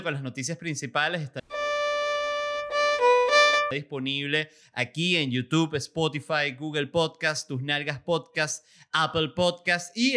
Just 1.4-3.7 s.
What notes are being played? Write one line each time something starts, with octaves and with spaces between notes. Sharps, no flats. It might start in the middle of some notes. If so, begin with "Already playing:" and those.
D5
D5
B4
D5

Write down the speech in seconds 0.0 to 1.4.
con las noticias principales está